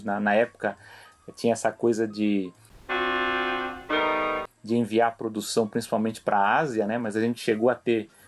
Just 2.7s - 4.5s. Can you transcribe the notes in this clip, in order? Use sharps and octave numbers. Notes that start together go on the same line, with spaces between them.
C4 D4 F4 F#4
G3 A3 B3 D#4 A#4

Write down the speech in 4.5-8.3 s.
de enviar a produção principalmente para a Ásia, né? mas a gente chegou a ter